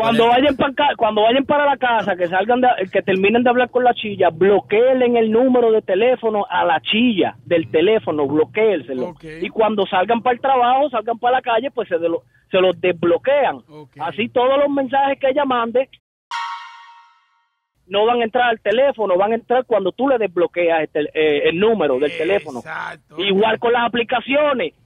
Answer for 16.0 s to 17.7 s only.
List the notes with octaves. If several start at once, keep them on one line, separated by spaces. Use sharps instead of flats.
A#5 C6 C#6 E6 F6 A#6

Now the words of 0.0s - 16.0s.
cuando poner- vayan para cuando vayan para la casa, que salgan de, que terminen de hablar con la chilla, bloqueen el número de teléfono a la chilla del teléfono, bloquéenselo. Y cuando salgan para el trabajo, salgan para la calle, pues se, de lo- se los desbloquean. Así todos los mensajes que ella mande